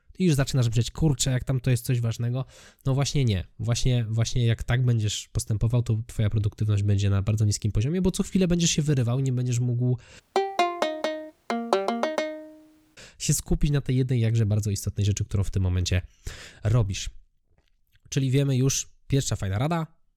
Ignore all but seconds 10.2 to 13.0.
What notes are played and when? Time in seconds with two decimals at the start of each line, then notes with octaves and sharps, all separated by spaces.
10.36 G4
10.59 F4
10.82 D#4
11.04 D#4
11.50 A#3
11.73 G3
11.88 A#3
12.03 D#4
12.18 D#4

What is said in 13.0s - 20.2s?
się skupić na tej jednej jakże bardzo istotnej rzeczy, którą w tym momencie robisz. Czyli wiemy już, pierwsza fajna rada,